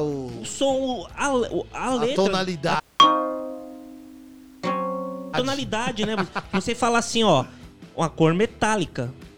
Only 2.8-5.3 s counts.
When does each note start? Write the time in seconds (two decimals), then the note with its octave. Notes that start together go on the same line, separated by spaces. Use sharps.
3.00 C4 D#4 F4 C#6
4.63 F#3 C4 C#4